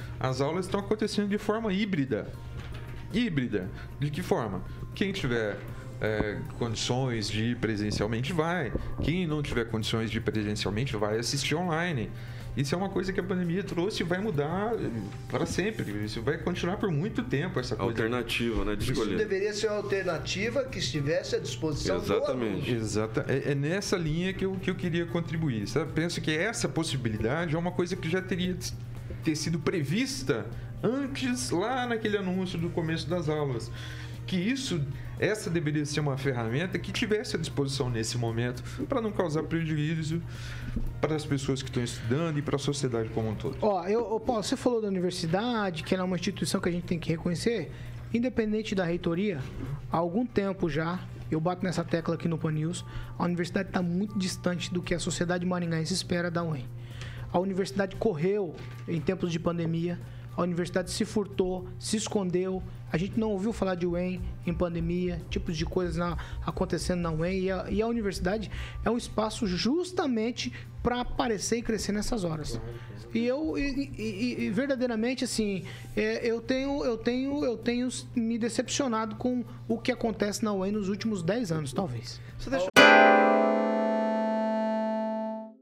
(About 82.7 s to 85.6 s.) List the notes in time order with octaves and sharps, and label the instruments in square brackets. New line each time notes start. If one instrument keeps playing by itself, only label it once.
[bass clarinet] A3 [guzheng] C4 G4 G#4 [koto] D4 E4 B4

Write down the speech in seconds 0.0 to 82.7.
as aulas estão acontecendo de forma híbrida. Híbrida. De que forma? Quem tiver é, condições de ir presencialmente vai. Quem não tiver condições de ir presencialmente vai assistir online. Isso é uma coisa que a pandemia trouxe e vai mudar para sempre. Isso vai continuar por muito tempo, essa coisa. Alternativa, né? De escolher. Isso deveria ser uma alternativa que estivesse à disposição Exatamente. do Exata. É, é, nessa linha que eu, que eu queria contribuir. Sabe? Penso que essa possibilidade é uma coisa que já teria ter sido prevista antes, lá naquele anúncio do começo das aulas que isso, essa deveria ser uma ferramenta que tivesse à disposição nesse momento para não causar prejuízo para as pessoas que estão estudando e para a sociedade como um todo. Ó, eu, Paulo, você falou da universidade, que ela é uma instituição que a gente tem que reconhecer, independente da reitoria, há algum tempo já, eu bato nessa tecla aqui no Pan News, a universidade está muito distante do que a sociedade maringaense espera da UEM. A universidade correu em tempos de pandemia, a universidade se furtou, se escondeu. A gente não ouviu falar de UEM em pandemia, tipos de coisas na, acontecendo na UEM. E a, e a, universidade é um espaço justamente para aparecer e crescer nessas horas. E eu, e, e, e verdadeiramente, assim, é, eu, tenho, eu, tenho, eu tenho me decepcionado com o que acontece na UEM nos últimos 10 anos, talvez. Você deixa...